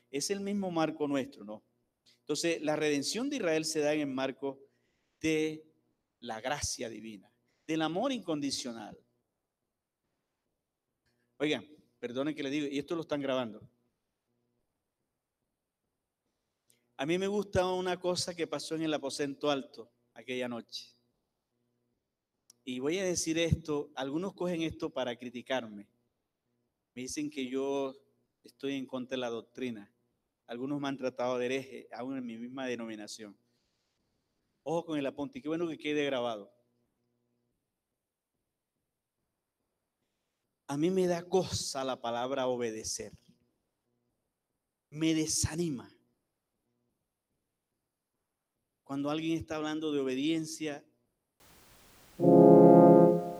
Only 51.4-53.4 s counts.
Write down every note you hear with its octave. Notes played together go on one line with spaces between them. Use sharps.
C#3 E3 F3 G#3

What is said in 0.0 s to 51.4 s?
Es el mismo marco nuestro, ¿no? Entonces, la redención de Israel se da en el marco de la gracia divina, del amor incondicional. Oigan, perdonen que le digo, y esto lo están grabando. A mí me gusta una cosa que pasó en el aposento alto aquella noche. Y voy a decir esto, algunos cogen esto para criticarme. Me dicen que yo estoy en contra de la doctrina. Algunos me han tratado de hereje, aún en mi misma denominación. Ojo con el apunte, qué bueno que quede grabado. A mí me da cosa la palabra obedecer. Me desanima. Cuando alguien está hablando de obediencia,